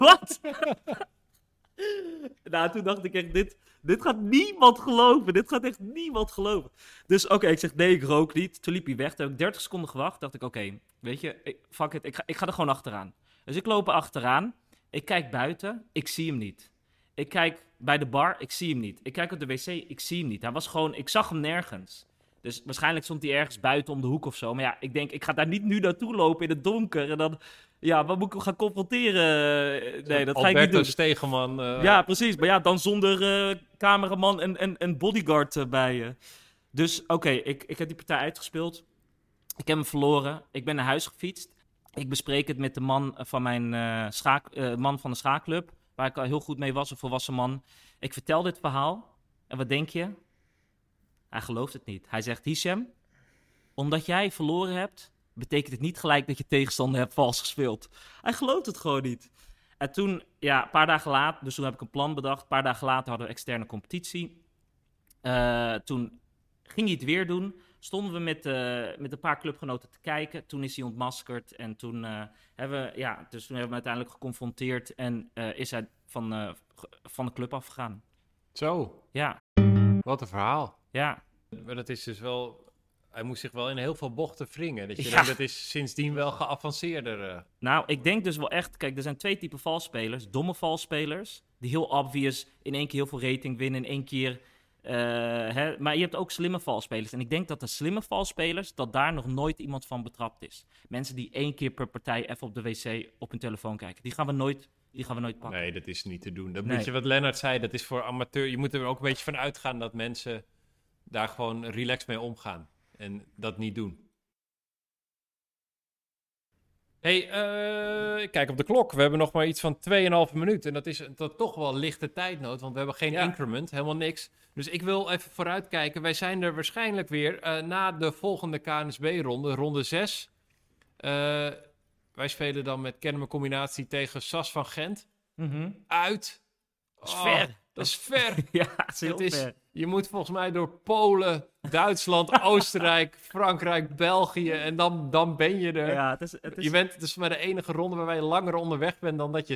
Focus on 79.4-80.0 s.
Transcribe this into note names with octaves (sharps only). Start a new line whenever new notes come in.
G#2 G3
G#2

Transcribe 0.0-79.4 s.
Wat? nou, toen dacht ik echt, dit, dit gaat niemand geloven. Dit gaat echt niemand geloven. Dus oké, ik zeg, nee, ik rook niet. Toen liep hij weg. Toen heb ik 30 seconden gewacht. Dacht ik, oké, weet je, fuck it. Ik ga, ik ga er gewoon achteraan. Dus ik loop er achteraan. Ik kijk buiten. Ik zie hem niet. Ik kijk bij de bar, ik zie hem niet. Ik kijk op de wc, ik zie hem niet. Hij was gewoon, ik zag hem nergens. Dus waarschijnlijk stond hij ergens buiten om de hoek of zo. Maar ja, ik denk, ik ga daar niet nu naartoe lopen in het donker. En dan, ja, wat moet ik gaan confronteren? Nee, dat ga ik niet doen. Stegeman. Uh... Ja, precies. Maar ja, dan zonder uh, cameraman en, en, en bodyguard uh, bij je. Dus oké, okay, ik, ik heb die partij uitgespeeld. Ik heb hem verloren. Ik ben naar huis gefietst. Ik bespreek het met de man van mijn schaak, man van de schaakclub waar ik al heel goed mee was, een volwassen man. Ik vertel dit verhaal en wat denk je? Hij gelooft het niet. Hij zegt, Hisham, omdat jij verloren hebt, betekent het niet gelijk dat je tegenstander hebt vals gespeeld. Hij gelooft het gewoon niet. En toen, ja, een paar dagen later, dus toen heb ik een plan bedacht. Een paar dagen later hadden we externe competitie. Uh, toen ging hij het weer doen stonden we met, uh, met een paar clubgenoten te kijken. Toen is hij ontmaskerd en toen, uh, hebben, we, ja, dus toen hebben we hem uiteindelijk geconfronteerd en uh, is hij van, van de club afgegaan. Zo, ja.